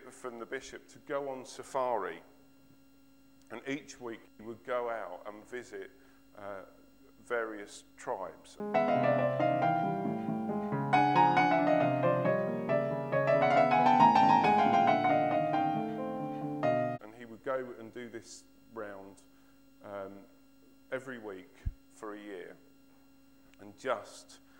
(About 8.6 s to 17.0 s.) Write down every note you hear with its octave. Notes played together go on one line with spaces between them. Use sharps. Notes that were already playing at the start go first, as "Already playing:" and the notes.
Already playing: G#3
B3 E5 F#5
D#5 F5
C3
D5 E5
C4 D5 E5
D#3 D#5 F5
E3 F5 G5
G3
A2
A2
G#3
C#3
D4 F#5 G#5
F3 G#5 A#5
D4 F#5 G#5
E5 F#5
D4
D#5 F5
C3 D#5 F5
F3 C5 D5
G3 C#5 D#5
A#3
C#3 D5 E5
C#3
C#3 C#5 D#5
D5 E5
C#3
E5 F#5
F5
B3 E5 F#5
F#5 G#5
B3
G5 A5
A2 G#5 A#5
G5 A5
A2
G#5 A#5
G#3 F#5 G#5
F5 G5
A#2
F5 G5
D3 E5 F#5
F#5
D3 D#5 F5
D#3 D#5 F5
D#3 F5 G5
A3
C4
D3
D3
B2 D#5 F5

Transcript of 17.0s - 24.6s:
And he would go and do this round um, every week for a year and just